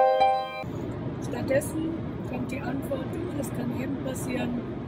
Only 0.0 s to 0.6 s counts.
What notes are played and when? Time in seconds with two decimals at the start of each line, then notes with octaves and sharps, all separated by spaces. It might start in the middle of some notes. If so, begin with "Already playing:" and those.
Already playing: C5 D#5 G5
0.20 G5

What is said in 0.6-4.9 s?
Statt stattdessen kommt die Antwort, du, das kann jedem passieren